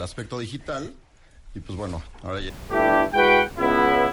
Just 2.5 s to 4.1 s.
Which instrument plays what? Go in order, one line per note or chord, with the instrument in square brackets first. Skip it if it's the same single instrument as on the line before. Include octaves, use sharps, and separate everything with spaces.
[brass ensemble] G1 A3 D4 E4 G4
G#3 E4 F#4 B4 F#5 G5
C#2 B3 E4